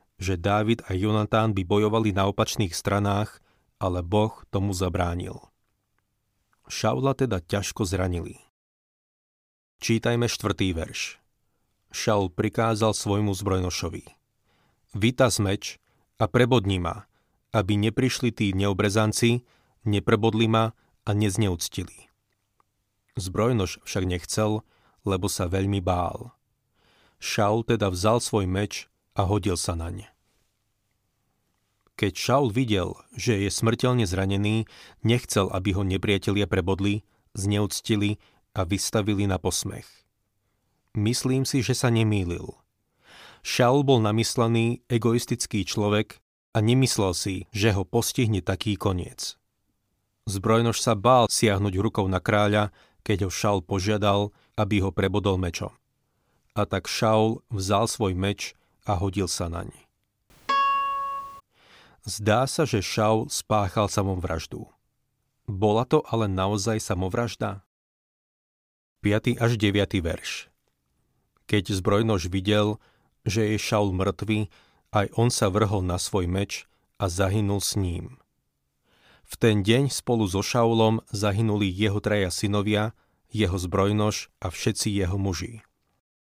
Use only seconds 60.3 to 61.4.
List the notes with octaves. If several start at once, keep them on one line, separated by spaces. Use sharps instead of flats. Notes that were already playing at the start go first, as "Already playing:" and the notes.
C#5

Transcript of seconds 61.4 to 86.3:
Zdá sa, že Šaul spáchal samovraždu. Bola to ale naozaj samovražda? 5. až 9. verš Keď zbrojnož videl, že je Šaul mŕtvy, aj on sa vrhol na svoj meč a zahynul s ním. V ten deň spolu so Šaulom zahynuli jeho traja synovia jeho zbrojnož a všetci jeho muži.